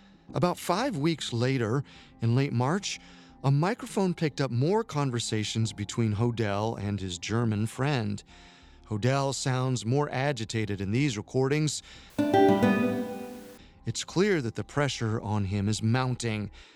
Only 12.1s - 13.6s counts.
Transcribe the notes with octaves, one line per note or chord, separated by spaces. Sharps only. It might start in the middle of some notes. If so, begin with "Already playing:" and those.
D4
G4
G3
B3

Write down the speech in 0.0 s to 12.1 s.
About five weeks later, in late March, a microphone picked up more conversations between Hodel and his German friend. Hodel sounds more agitated in these recordings.